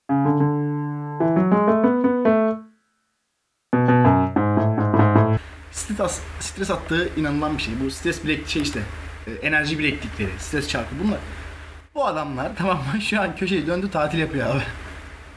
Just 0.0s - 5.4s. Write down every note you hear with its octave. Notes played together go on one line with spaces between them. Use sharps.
C#3
D3
D3
E3
F#3
G#3
A3
B3
B3
A3
B2
B2
F#2
G#2
A2
G#2
A2
G#2
A2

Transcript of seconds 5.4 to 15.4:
Stres, stres attığı inanılan bir şey. Bu stres bilek şey işte e, enerji bileklikleri, stres çarkı bunlar. Bu adamlar tamam mı şu an köşeyi döndü tatil yapıyor abi.